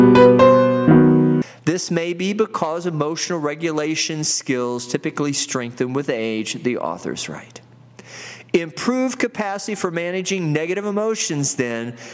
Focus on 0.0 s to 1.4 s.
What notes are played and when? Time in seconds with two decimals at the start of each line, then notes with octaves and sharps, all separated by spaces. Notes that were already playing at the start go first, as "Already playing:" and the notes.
Already playing: B2 G3 B3
0.15 B4
0.39 C5
0.88 D#3 F#3 B3